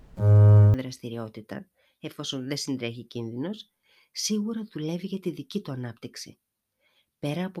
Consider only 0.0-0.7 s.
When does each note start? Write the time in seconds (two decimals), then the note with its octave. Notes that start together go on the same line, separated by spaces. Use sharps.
0.20 G#2